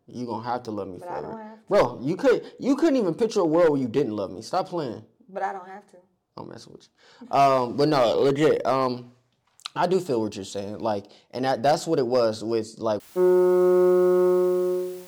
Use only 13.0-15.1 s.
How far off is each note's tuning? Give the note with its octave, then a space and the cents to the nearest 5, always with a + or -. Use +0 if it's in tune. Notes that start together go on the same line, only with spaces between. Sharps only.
F#3 -40